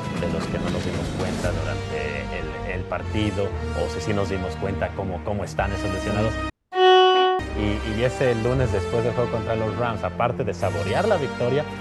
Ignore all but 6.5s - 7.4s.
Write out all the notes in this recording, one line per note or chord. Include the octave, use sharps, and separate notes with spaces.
F#4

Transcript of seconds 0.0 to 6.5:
de los que no nos dimos cuenta durante el, partido o si sí nos dimos cuenta cómo, cómo están esos lesionados.